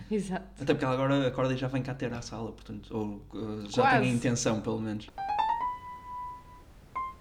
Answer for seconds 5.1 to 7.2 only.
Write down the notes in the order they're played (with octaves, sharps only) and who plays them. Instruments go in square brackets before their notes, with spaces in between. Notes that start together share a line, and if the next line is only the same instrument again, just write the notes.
[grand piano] G5
G#5
A5
A#5
B5
C6